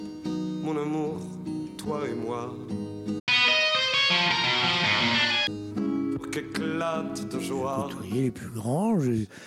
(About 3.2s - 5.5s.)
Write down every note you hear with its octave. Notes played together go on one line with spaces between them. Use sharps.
B3
D#5
C5
C#5
F3
A#4
B2
F3
G#2
A#2
D4
G#5